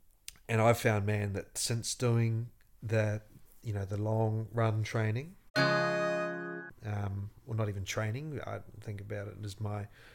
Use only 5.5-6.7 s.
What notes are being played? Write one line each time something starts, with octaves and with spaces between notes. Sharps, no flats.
C#3 F3 G#3 D#5 F#6 G#6